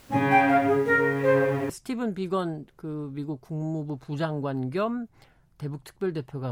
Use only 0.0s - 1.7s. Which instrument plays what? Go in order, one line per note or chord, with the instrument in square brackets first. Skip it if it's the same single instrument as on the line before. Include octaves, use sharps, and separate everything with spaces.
[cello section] C#3 [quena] G#5
[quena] G5
F5
G#4
[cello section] C#3 [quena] A#4
[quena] C5